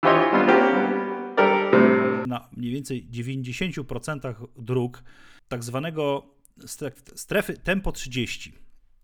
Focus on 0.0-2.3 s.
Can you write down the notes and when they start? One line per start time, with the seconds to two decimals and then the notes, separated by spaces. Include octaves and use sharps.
0.03 E3 F4 G4 C5 C#5 D#5
0.33 G3 B3 D4 F4 F5
0.48 A#3 C4 C#4 F#4 G4
0.73 G3 B3
1.37 G3 G4 A4 A#4 D5
1.73 A2 C3 G3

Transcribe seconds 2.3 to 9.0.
na mniej więcej 90% dróg tak zwanego stref- strefy tempo 30.